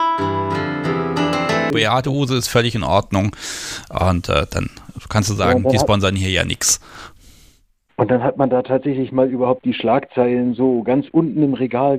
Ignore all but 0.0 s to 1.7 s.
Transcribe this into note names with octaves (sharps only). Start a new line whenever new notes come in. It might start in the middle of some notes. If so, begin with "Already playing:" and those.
Already playing: E4
G2 E3
F2 D3 F3
E2 C3 E3
F2 E3 D4
C4
E3 A3